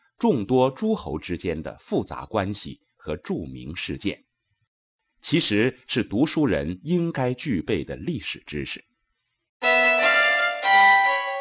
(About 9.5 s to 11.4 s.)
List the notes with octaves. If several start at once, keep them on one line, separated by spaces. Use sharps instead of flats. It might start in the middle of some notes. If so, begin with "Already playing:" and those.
B3 E5
D5 F5
G5 B5
C#5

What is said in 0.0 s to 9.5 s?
众多诸侯之间的复杂关系。和著名事件，其实是读书人应该具备的历史知识。